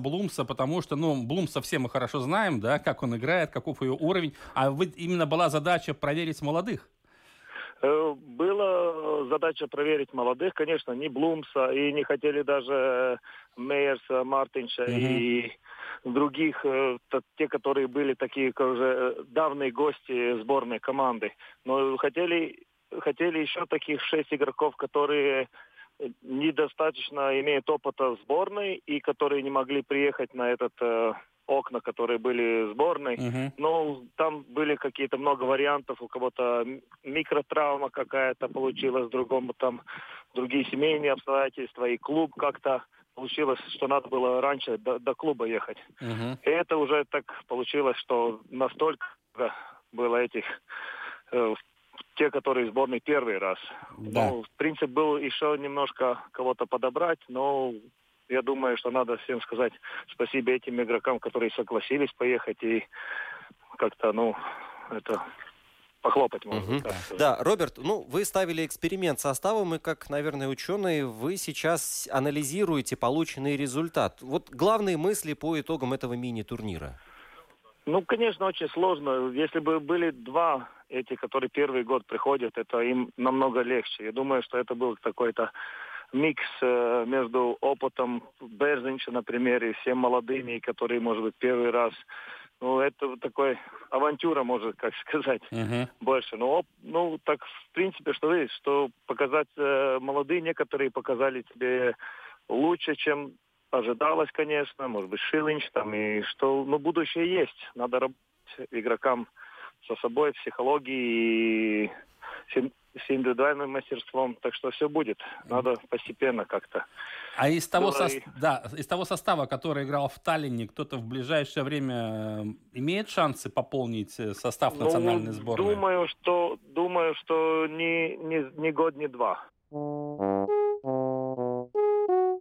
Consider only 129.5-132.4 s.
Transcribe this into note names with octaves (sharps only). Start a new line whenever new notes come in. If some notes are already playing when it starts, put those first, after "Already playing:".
D3
G2
G#4
C3
B2
G#4
F#4